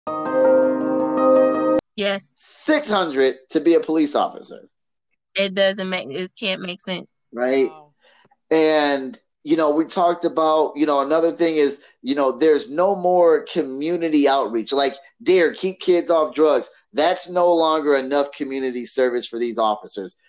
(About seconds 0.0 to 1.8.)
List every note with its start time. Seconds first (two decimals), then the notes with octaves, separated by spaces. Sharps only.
0.07 D#3 D#5
0.25 C3 C5
0.44 C4 A#4
0.62 C3
0.80 D#3
1.00 C3
1.17 C4 D#5
1.35 D#3 D#5
1.54 D#3 D#5